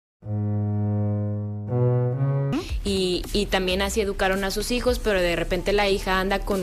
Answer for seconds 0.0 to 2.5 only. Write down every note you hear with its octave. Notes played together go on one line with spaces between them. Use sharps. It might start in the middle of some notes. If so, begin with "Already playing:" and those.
G#2
B2
C#3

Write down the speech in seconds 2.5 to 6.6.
y, y también así educaron a sus hijos, pero de repente la hija anda con